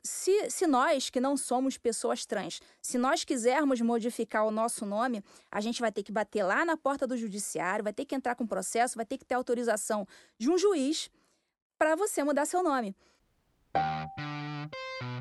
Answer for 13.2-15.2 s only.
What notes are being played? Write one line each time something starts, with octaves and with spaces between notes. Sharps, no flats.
D#2 G5
D3
C5
B2